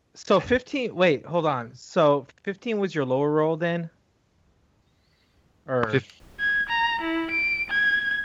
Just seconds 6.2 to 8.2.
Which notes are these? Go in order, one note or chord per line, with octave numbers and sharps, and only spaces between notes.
G#6
A#5
E4
D7
G#6